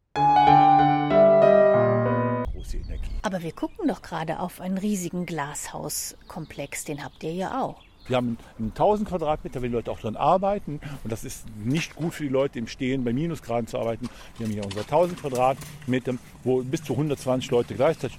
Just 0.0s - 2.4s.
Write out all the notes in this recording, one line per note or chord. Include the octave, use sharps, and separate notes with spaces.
D3 G#5
F#5
D3 G5
D3 F#5
G3 E5
G3 D#5
A#2
B3